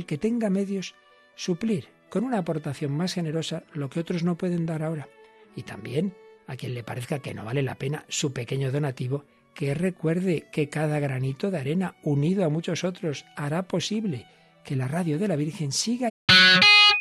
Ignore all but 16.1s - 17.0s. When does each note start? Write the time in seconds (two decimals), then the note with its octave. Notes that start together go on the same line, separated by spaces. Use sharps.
16.30 F#3
16.62 G#4